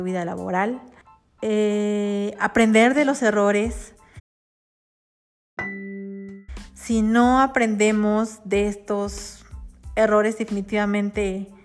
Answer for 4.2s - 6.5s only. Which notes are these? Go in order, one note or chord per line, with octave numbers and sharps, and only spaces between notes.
G3 B6